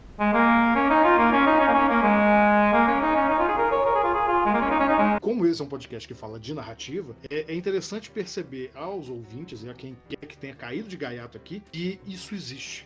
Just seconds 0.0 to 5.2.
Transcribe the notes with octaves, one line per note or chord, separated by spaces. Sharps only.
G#3
A#3
C#4
D#4
F4
A#3
C#4
D#4
C#4
A#3
C#4
A#3
G#3
A#3
C#4
D#4
C#4
D#4
F4
G#4
A#4
C#5
A#4
G#4
F4
G#4
F4
G#3
A#3
C#4
D#4
C#4
D#4
G#3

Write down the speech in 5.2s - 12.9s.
Como esse é um podcast que fala de narrativa, é, é interessante perceber aos ouvintes e a quem quer que tenha caído de gaiato aqui que isso existe.